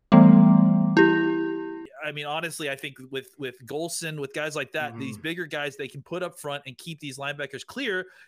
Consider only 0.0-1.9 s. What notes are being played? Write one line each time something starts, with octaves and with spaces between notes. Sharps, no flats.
E3 G3 A3 B3
E4 G4